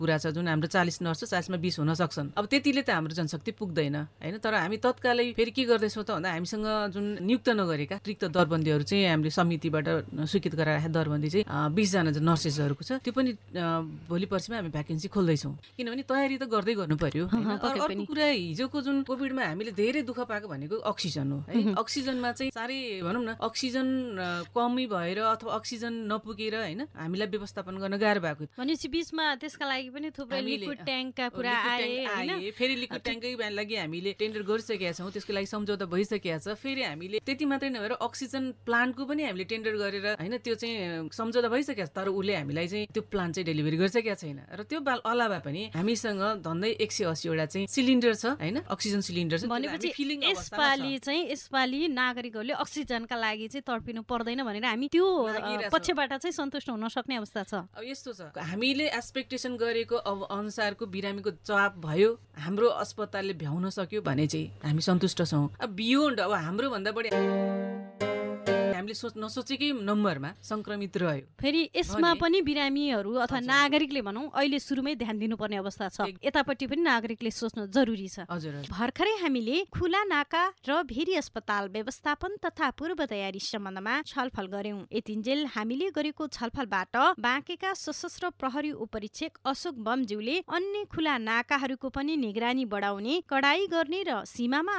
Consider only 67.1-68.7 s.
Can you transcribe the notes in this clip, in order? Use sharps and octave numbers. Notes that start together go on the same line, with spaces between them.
G3 A#3
G#3 C4
G3 A#3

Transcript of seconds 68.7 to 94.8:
हामीले सोच नसोचेकै नम्बरमा संक्रमित रह्यो। फेरि यसमा पनि बिरामीहरू अथवा नागरिकले भनौँ अहिले सुरुमै ध्यान दिनुपर्ने अवस्था छ। यतापट्टि पनि नागरिकले सोच्न जरुरी छ। हजुर। भर्खरै हामीले खुला नाका र भेरी अस्पताल व्यवस्थापन तथा पूर्व तयारी सम्बन्धमा छलफल गर्यौं यतिन्जेल हामीले गरेको छलफलबाट बाँकेका सशस्त्र प्रहरी उपरीक्षक अशोक बमज्यूले अन्य खुला नाकाहरूको पनि निगरानी बढाउने कडाई गर्ने र सीमामा